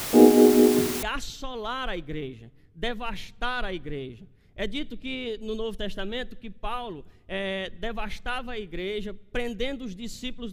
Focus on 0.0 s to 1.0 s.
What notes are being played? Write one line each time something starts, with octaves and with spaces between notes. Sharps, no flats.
A#3 B3 D#4 F#4 G#4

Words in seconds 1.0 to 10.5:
assolar a igreja, devastar a igreja. É dito que no Novo Testamento que Paulo é, devastava a igreja, prendendo os discípulos